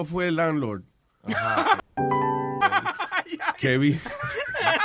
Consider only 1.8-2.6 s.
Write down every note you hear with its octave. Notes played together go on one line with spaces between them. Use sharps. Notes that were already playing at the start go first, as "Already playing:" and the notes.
C#3 G3 B3 G5
B5
A5